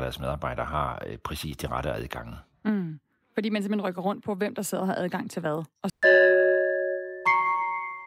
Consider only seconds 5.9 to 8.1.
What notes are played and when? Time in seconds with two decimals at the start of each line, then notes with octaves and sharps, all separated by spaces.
6.03 F#4 C#5 D#5 G#6 A6
7.26 A#5 C#6 C7 C#7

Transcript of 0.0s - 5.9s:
deres medarbejdere har øh, præcis de rette adgange. Mm. Fordi man simpelthen rykker rundt på, hvem der sidder og har adgang til hvad, og